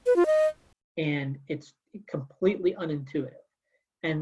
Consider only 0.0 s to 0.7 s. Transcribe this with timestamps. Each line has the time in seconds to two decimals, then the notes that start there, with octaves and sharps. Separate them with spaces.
0.06 B4
0.16 F4
0.26 D#5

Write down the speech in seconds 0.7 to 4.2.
and it's completely unintuitive, and